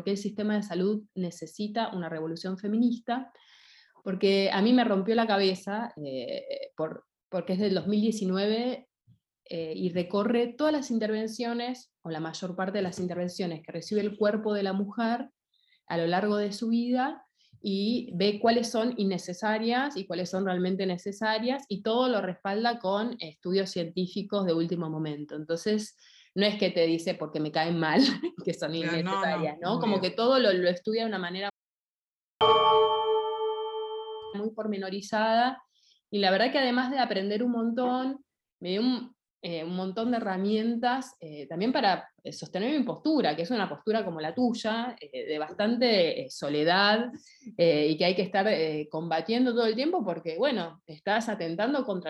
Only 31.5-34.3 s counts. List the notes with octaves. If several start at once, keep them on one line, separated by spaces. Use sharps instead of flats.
A4 D#5 A5 C#6 D6 G7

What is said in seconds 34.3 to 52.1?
muy pormenorizada y la verdad que además de aprender un montón, me dio un, eh, un montón de herramientas eh, también para eh, sostener mi postura, que es una postura como la tuya, de bastante soledad y que hay que estar combatiendo todo el tiempo porque, bueno, estás atentando contra